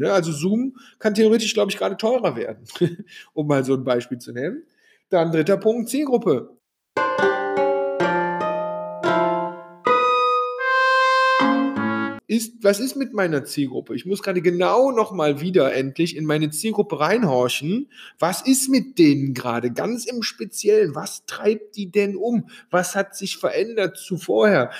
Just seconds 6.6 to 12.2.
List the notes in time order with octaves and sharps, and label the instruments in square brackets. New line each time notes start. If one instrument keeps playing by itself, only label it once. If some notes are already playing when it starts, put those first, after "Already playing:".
[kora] D4 C5
D4 G4
C#4
F3 D5
D#5
F3 E4 F4
[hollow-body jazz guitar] B4 [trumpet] D#6
[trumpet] C5
[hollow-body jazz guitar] A#3 C#4 C6
[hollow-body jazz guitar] A2 [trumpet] C#4